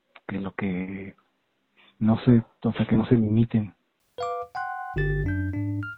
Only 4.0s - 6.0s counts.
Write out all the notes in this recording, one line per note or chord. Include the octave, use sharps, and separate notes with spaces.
B4 F5 D6
F#5 G5 C6 F#6
G1 D3 G4 A6
F#2 D4 G6
G#2 D4
F6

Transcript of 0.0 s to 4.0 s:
que lo que no sé, o sea, que no se limiten.